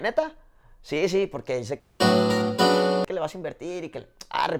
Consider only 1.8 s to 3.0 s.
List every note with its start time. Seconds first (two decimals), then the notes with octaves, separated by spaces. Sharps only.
2.00 A2 F#3 B3 D4 F#4
2.30 A#4
2.59 C#3 F#3 B3 D4 B4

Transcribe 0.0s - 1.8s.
¿neta? Sí, sí, porque sé